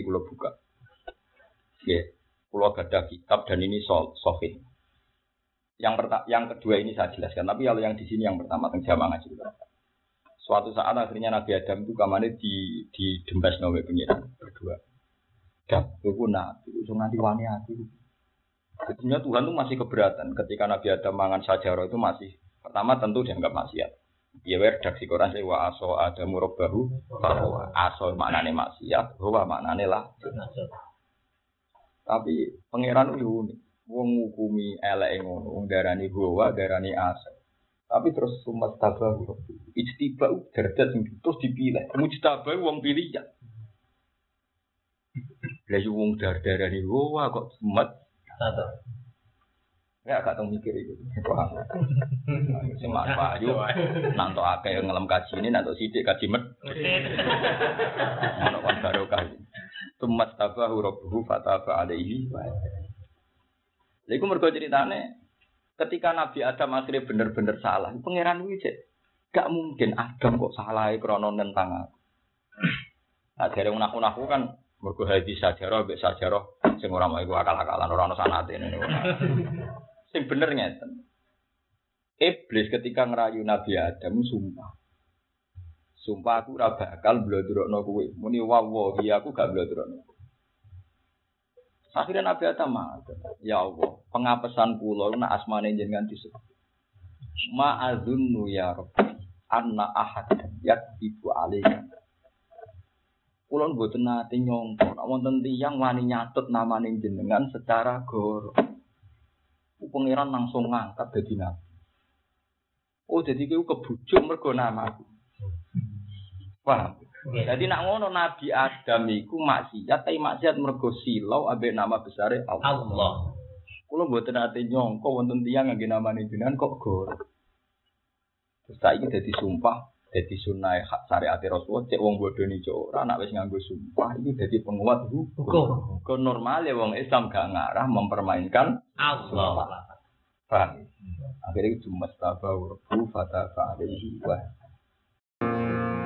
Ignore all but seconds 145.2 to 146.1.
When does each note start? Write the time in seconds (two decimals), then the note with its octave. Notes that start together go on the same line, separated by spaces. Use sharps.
145.41 F2 A#2
145.69 F3